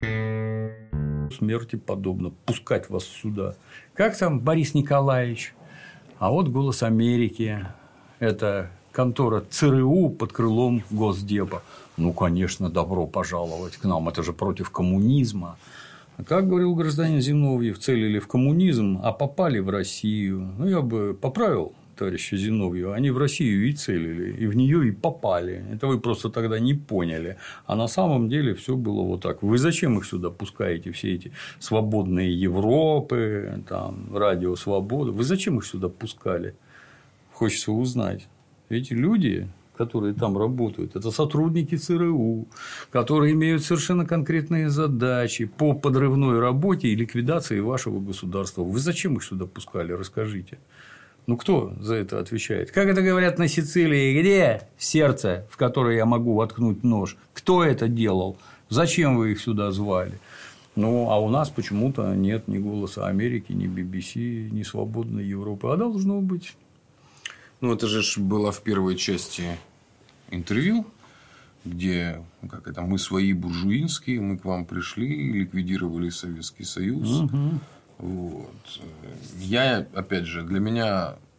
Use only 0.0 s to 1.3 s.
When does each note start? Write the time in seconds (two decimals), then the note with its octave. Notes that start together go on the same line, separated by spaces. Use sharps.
0.02 A2
0.93 D2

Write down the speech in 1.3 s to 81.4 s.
смерти подобно. Пускать вас сюда. Как там Борис Николаевич? А вот голос Америки. Это контора ЦРУ под крылом Госдепа. Ну, конечно, добро пожаловать к нам. Это же против коммунизма. А как говорил гражданин Зиновьев, целили в коммунизм, а попали в Россию. Ну, я бы поправил товарища Зиновьева, они в Россию и целили, и в нее и попали. Это вы просто тогда не поняли. А на самом деле все было вот так. Вы зачем их сюда пускаете, все эти свободные Европы, там, радио Свобода? Вы зачем их сюда пускали? Хочется узнать. Эти люди, которые там работают, это сотрудники ЦРУ, которые имеют совершенно конкретные задачи по подрывной работе и ликвидации вашего государства. Вы зачем их сюда пускали? Расскажите. Ну, кто за это отвечает? Как это говорят на Сицилии? Где сердце, в которое я могу воткнуть нож? Кто это делал? Зачем вы их сюда звали? Ну, а у нас почему-то нет ни голоса Америки, ни BBC, ни свободной Европы. А должно быть. Ну, это же было в первой части интервью, где как это, мы свои буржуинские, мы к вам пришли, ликвидировали Советский Союз. Угу. Вот. Я, опять же, для меня